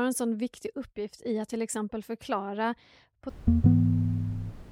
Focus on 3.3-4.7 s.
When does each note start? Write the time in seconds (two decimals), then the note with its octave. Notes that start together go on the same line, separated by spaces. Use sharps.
3.47 E2 A#3
3.64 G#2 E3 B3